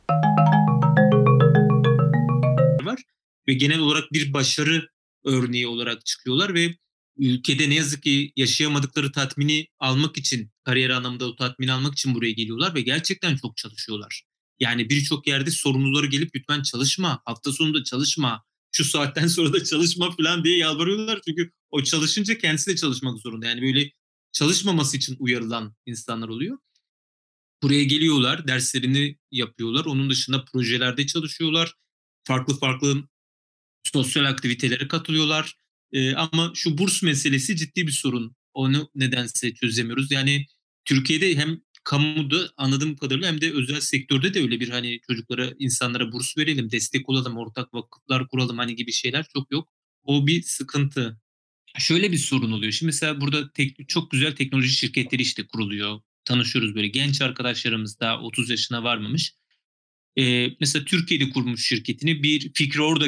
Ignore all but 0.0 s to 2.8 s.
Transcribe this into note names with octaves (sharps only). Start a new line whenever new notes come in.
D#3 F5
G#3 G#5
D#3 F5
A#5
G#3 G#5
C3
D#3 A#5
G#3 C5
C3 G#4
C3
D#3 A#4
G#3 G#4
C3
C3 A#4
D#3
A#3
C3
C3 D#5
D#3 C5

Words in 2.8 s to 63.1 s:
var ve genel olarak bir başarı örneği olarak çıkıyorlar ve ülkede ne yazık ki yaşayamadıkları tatmini almak için, kariyer anlamında o tatmini almak için buraya geliyorlar ve gerçekten çok çalışıyorlar. Yani birçok yerde sorumluları gelip lütfen çalışma, hafta sonunda çalışma, şu saatten sonra da çalışma falan diye yalvarıyorlar. Çünkü o çalışınca kendisi de çalışmak zorunda. Yani böyle çalışmaması için uyarılan insanlar oluyor. Buraya geliyorlar, derslerini yapıyorlar. Onun dışında projelerde çalışıyorlar. Farklı farklı sosyal aktivitelere katılıyorlar. Ee, ama şu burs meselesi ciddi bir sorun. Onu nedense çözemiyoruz. Yani Türkiye'de hem kamuda anladığım kadarıyla hem de özel sektörde de öyle bir hani çocuklara, insanlara burs verelim, destek olalım, ortak vakıflar kuralım hani gibi şeyler çok yok. O bir sıkıntı. Şöyle bir sorun oluyor. Şimdi mesela burada tek, çok güzel teknoloji şirketleri işte kuruluyor. Tanışıyoruz böyle genç arkadaşlarımız daha 30 yaşına varmamış. Ee, mesela Türkiye'de kurmuş şirketini bir fikri orada